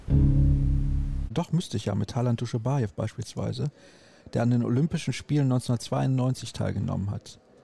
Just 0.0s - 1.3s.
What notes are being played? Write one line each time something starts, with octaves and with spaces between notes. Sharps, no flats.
D1 C#2 G#2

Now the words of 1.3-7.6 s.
Doch, müsste ich ja, mit Talan Duschebaev beispielsweise, der an den Olympischen Spielen 1992 teilgenommen hat.